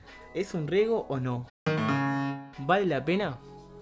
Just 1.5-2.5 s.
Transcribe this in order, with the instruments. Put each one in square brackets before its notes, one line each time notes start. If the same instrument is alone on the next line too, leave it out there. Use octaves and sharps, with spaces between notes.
[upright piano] D#3
A2
C#3